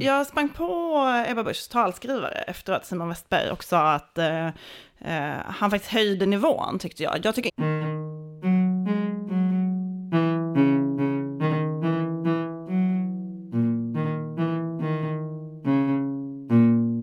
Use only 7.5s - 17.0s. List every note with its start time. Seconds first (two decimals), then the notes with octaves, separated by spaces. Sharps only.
7.59 D#3
8.43 F#3
8.86 G#3
9.28 F#3
10.13 E3
10.55 C#3
10.98 C#3
11.41 D#3
11.82 E3
12.25 E3
12.67 F#3
13.52 A#2
13.95 D#3
14.38 E3
14.80 D#3
15.65 C#3
16.50 A#2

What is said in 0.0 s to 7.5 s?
jag sprang på Ebba Buschs talskrivare efteråt, Simon Westberg, och sa att eh, eh, han faktiskt höjde nivån tyckte jag. Jag tycker